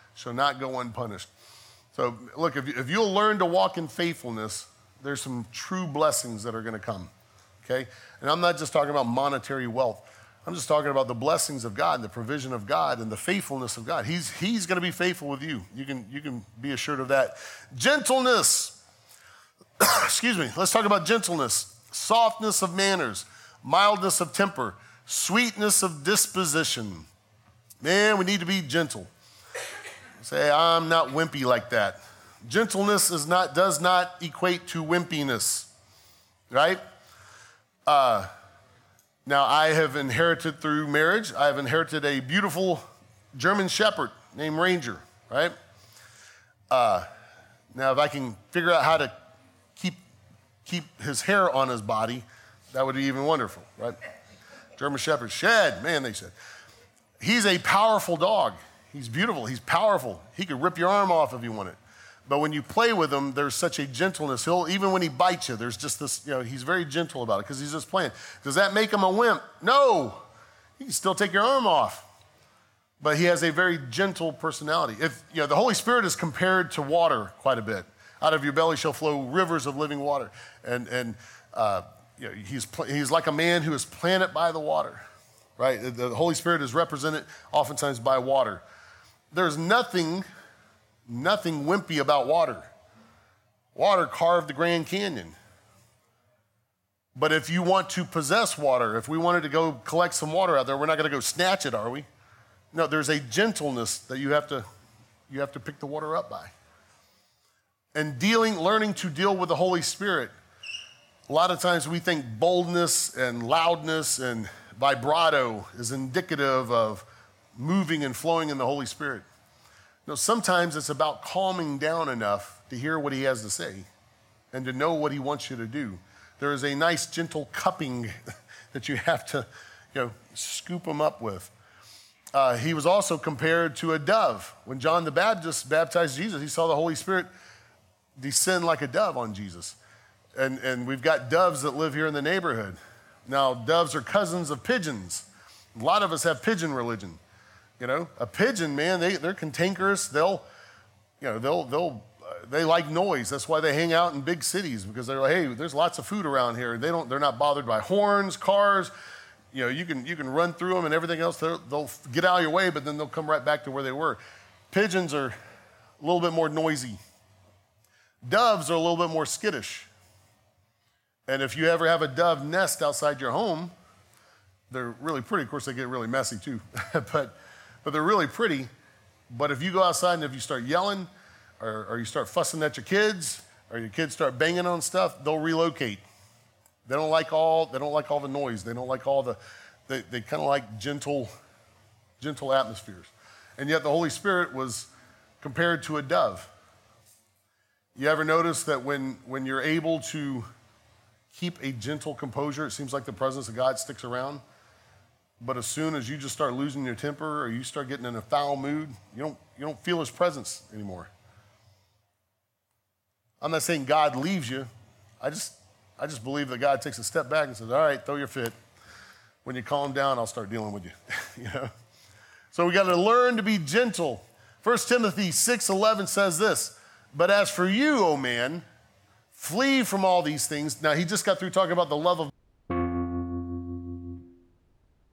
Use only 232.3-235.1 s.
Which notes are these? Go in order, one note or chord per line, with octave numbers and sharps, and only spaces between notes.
F2 C4 F4 C#6